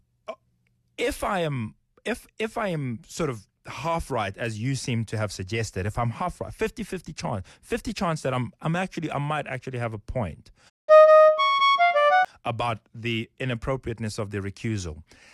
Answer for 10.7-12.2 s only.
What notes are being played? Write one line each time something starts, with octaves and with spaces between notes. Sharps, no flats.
D#5
D#5
C#6
C#6
F5
D5
F#5